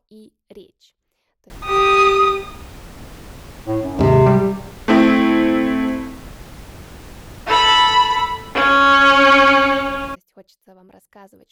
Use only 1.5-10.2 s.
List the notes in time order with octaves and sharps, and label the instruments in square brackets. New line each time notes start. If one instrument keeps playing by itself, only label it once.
[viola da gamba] G4 [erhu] D#6
[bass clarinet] A2
F#2
[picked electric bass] D#2 G#2 [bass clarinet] C3
[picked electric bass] G3
[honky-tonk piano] A3 C4 E4
[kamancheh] A4 B5
C#4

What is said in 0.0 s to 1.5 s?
и речь. То